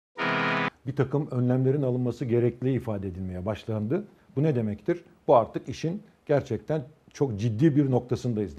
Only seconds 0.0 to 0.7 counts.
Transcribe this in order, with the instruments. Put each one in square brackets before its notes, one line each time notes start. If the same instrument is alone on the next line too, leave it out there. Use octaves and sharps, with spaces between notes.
[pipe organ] C3 E3 G#3 B3 A#4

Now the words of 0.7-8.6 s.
bir takım önlemlerin alınması gerekli ifade edilmeye başlandı. Bu ne demektir? Bu artık işin gerçekten çok ciddi bir noktasındayız.